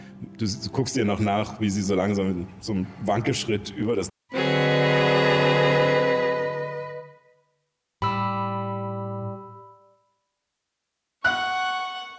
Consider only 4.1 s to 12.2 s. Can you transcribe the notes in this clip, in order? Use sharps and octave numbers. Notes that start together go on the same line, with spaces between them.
D3 F#3 C4 G#4 B4 D#5
A2 G3 B5 E6
F#5 C#6 F#6